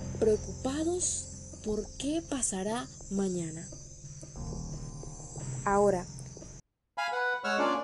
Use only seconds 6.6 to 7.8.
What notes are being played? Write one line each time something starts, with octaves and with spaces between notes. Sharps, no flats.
F5 G#5 B5
B4 F#5
G#3 C#5 F#5 C#6 E6 F6
A#3 C#4 D4 F4 D5